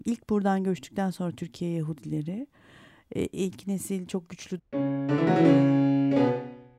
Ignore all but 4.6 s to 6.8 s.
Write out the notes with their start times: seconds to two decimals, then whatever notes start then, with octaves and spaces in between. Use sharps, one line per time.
4.73 C#3 C#4
5.09 D3 D4
5.18 E3 E4
5.27 F#3 F#4
5.36 E3 E4
5.45 C#3 C#4
6.11 C#4
6.16 B2 B3